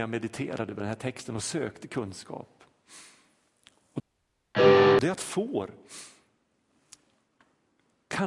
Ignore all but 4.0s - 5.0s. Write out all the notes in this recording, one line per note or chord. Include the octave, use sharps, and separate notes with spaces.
G#2 D3 G4 B4 D#5